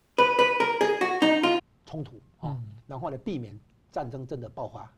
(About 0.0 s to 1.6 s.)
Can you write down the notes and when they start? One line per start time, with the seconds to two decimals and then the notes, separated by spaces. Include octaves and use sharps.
0.18 B4
0.39 B4
0.60 A#4
0.81 G#4
1.01 F#4
1.22 D#4
1.43 F4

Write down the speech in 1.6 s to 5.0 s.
冲突啊，然后呢，避免战争真的爆发